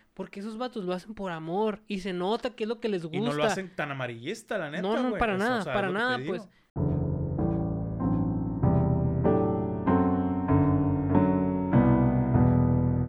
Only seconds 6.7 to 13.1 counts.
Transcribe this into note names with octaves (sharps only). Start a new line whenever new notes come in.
F#1 E2 D3 F#3
A1 A2 G3
A1 G2 F#3 C4
E1 E2 C3 G3
A2 F#3 A3 D4 G4
F#2 F#3 C4 F#4 A4
G1 F#2 D3
F#2 D3 F#3
C2 B2 G3 B3 E4
E1 E2 B2 G3 B3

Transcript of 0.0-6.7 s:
Porque esos vatos lo hacen por amor. Y se nota que es lo que les gusta. Y no lo hacen tan amarillista, la neta, no, no, güey. para nada, o sea, para es nada, pues.